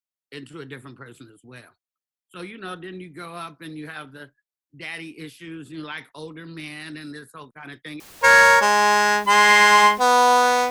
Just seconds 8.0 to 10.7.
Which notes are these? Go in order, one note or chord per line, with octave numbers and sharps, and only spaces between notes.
A#4 C#5
G#3
G#3 C6
B3